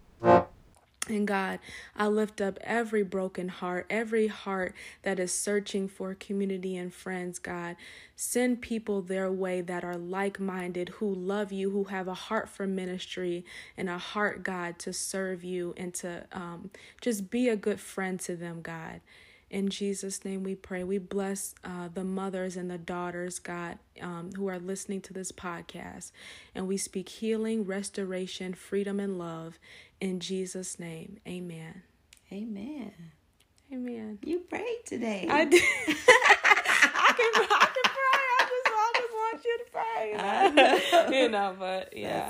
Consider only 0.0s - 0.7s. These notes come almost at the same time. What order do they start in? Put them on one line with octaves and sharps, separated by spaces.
A#2 F3 F#2